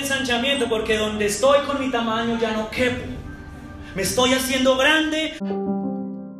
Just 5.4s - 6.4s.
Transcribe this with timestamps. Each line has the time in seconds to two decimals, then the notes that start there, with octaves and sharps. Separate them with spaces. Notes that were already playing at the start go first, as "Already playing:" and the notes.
Already playing: G3
5.50 G4
5.66 G3
5.83 C4